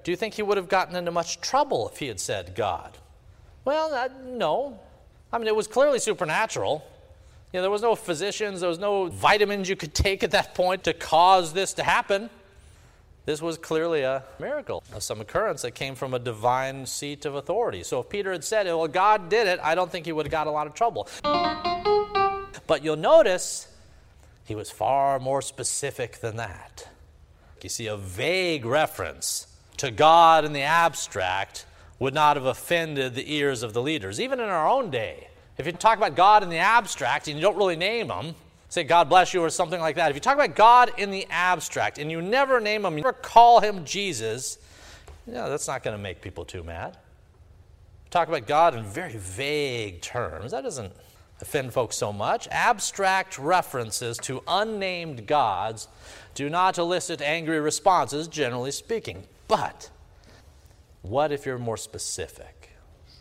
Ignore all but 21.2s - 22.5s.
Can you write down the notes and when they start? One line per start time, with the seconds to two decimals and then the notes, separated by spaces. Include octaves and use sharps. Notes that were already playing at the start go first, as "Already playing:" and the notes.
21.25 D4
21.34 F4
21.44 D#4
21.65 F4
21.85 G#4
22.15 G4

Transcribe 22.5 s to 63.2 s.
But you'll notice he was far more specific than that. You see a vague reference to God in the abstract would not have offended the ears of the leaders, even in our own day. If you talk about God in the abstract and you don't really name him, say God bless you or something like that. If you talk about God in the abstract and you never name him, you never call him Jesus, yeah, that's not going to make people too mad. Talk about God in very vague terms. That doesn't offend folks so much. Abstract references to unnamed gods do not elicit angry responses, generally speaking. But what if you're more specific?